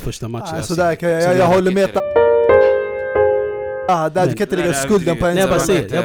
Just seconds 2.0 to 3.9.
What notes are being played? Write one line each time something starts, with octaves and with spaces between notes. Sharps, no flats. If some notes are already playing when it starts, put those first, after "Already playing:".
Already playing: D5
A#4 D5
G#4 C5
G#4 C5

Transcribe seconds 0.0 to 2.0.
första matchen. Nej, Alltså, sådär kan jag, jag, jag håller med tycker.